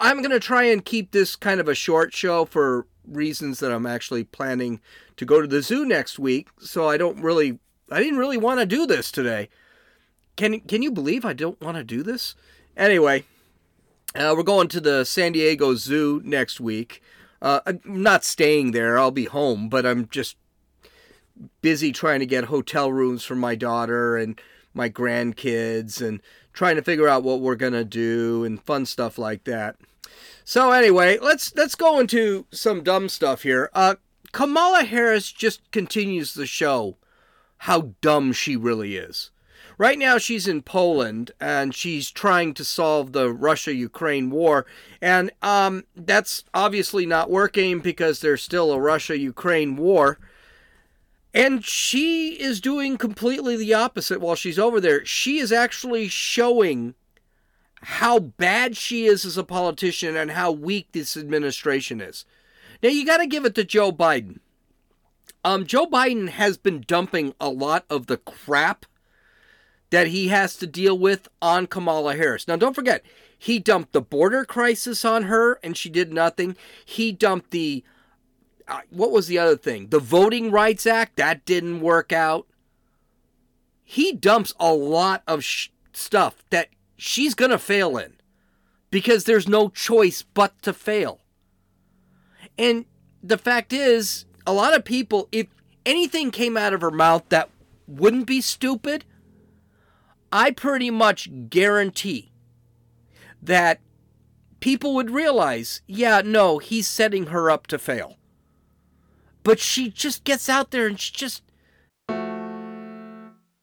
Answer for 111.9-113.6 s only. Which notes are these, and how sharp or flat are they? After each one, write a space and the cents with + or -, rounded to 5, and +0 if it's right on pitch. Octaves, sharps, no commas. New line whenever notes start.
F3 -5 A3 +0 F#4 +0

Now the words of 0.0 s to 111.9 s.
I'm going to try and keep this kind of a short show for reasons that I'm actually planning to go to the zoo next week, so I don't really I didn't really want to do this today. Can can you believe I don't want to do this? Anyway, uh, we're going to the San Diego Zoo next week. Uh, I'm not staying there. I'll be home, but I'm just busy trying to get hotel rooms for my daughter and my grandkids and trying to figure out what we're going to do and fun stuff like that. So anyway, let's let's go into some dumb stuff here. Uh, Kamala Harris just continues the show how dumb she really is. Right now, she's in Poland and she's trying to solve the Russia Ukraine war. And um, that's obviously not working because there's still a Russia Ukraine war. And she is doing completely the opposite while she's over there. She is actually showing how bad she is as a politician and how weak this administration is. Now, you got to give it to Joe Biden. Um, Joe Biden has been dumping a lot of the crap that he has to deal with on Kamala Harris. Now, don't forget, he dumped the border crisis on her and she did nothing. He dumped the, what was the other thing? The Voting Rights Act, that didn't work out. He dumps a lot of sh- stuff that she's going to fail in because there's no choice but to fail. And the fact is, a lot of people, if anything came out of her mouth that wouldn't be stupid, I pretty much guarantee that people would realize, yeah, no, he's setting her up to fail. But she just gets out there and she just